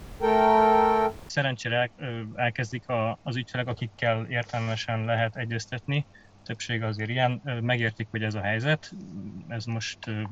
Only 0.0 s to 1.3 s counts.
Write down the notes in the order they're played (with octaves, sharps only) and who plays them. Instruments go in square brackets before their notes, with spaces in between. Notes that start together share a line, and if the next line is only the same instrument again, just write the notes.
[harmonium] A3 A4 A#4 G5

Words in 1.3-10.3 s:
szerencsére el, elkezdik a, az ügyfelek, akikkel értelmesen lehet egyeztetni, többség azért ilyen, megértik, hogy ez a helyzet, ez most